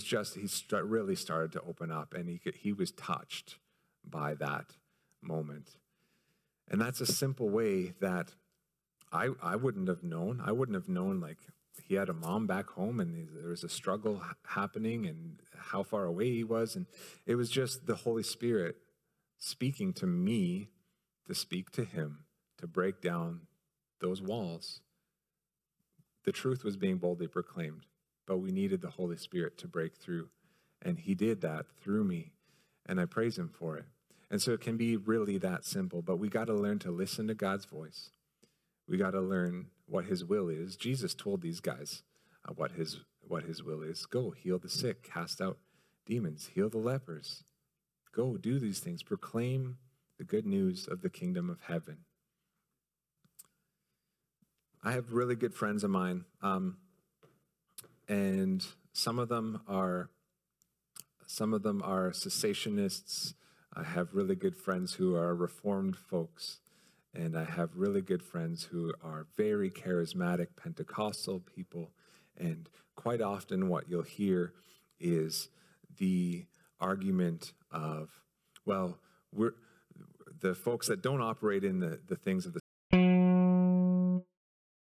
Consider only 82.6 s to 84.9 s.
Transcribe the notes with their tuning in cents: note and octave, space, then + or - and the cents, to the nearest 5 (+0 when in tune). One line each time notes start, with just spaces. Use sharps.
F#3 -35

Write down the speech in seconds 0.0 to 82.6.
just, he st- really started to open up and he, could, he was touched by that moment. And that's a simple way that I, I wouldn't have known. I wouldn't have known like he had a mom back home and there was a struggle happening and how far away he was. And it was just the holy spirit speaking to me to speak to him to break down those walls. The truth was being boldly proclaimed but we needed the holy spirit to break through. And he did that through me and i praise him for it. And so it can be really that simple but we got to learn to listen to god's voice. We got to learn what his will is. Jesus told these guys uh, what his what his will is. Go heal the sick, cast out demons, heal the lepers. Go do these things, proclaim the good news of the kingdom of heaven. I have really good friends of mine, um, and some of them are some of them are cessationists. I have really good friends who are reformed folks. And I have really good friends who are very charismatic Pentecostal people. And quite often, what you'll hear is the argument of, well, we're the folks that don't operate in the, the things of the